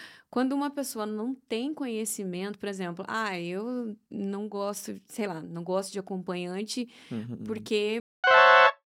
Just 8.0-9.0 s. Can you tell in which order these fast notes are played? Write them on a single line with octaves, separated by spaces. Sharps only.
F#5 C5 E5 A5 C#5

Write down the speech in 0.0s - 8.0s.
Quando uma pessoa não tem conhecimento, por exemplo, ah, eu não gosto, sei lá, não gosto de acompanhante uhum. porque